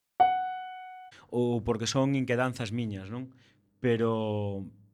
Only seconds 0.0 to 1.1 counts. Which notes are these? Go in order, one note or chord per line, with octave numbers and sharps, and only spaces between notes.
F#5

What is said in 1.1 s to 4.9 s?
ou porque son inquedanzas miñas, non? Pero,